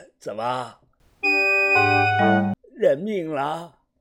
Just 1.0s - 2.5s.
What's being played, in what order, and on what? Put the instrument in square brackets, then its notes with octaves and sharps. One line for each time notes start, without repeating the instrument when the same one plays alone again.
[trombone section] D4 G4 [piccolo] D#7
[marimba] G#2 [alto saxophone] F#5
[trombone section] A2 [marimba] G3 D#5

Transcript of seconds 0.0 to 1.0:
怎么